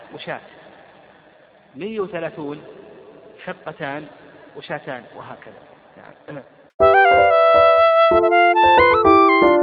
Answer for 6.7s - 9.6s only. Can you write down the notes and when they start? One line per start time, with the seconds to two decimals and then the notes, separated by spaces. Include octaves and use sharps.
6.80 G4 B4 E5
6.94 G5
7.05 F5
7.11 C5
7.17 B4 D5
7.30 E5
7.54 B4 D5
8.11 F4 A4
8.22 E5
8.30 F5
8.55 A5
8.63 C5
8.78 B4 C6
8.91 A4 E6
9.04 E4 G4 D6
9.29 C6
9.42 D4 F4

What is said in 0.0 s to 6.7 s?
وشاة. 130 حقتان وشاتان وهكذا. نعم.